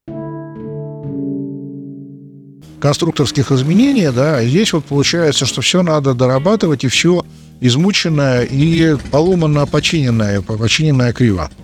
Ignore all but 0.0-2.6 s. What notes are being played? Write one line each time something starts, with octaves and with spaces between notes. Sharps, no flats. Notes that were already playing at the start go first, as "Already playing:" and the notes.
D3 A3 E4
D3 A3
C#3 G3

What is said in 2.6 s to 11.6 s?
конструкторских изменений, да, а здесь вот получается, что все надо дорабатывать и все измученное и поломано починенное, починенное криво.